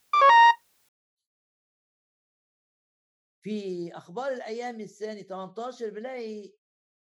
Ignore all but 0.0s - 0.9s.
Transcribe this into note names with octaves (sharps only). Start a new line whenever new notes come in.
D6
C#5
A#5